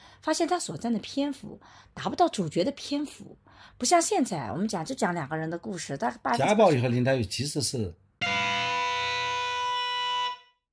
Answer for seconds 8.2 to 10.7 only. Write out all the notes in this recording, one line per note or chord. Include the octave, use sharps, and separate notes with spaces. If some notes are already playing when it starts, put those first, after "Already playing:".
B4 F5